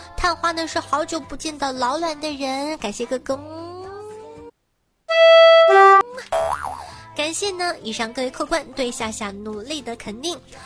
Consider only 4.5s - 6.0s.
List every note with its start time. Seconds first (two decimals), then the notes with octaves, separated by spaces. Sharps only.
5.10 E5
5.69 G4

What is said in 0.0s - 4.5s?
探花呢是好久不见的老卵的人，感谢哥哥。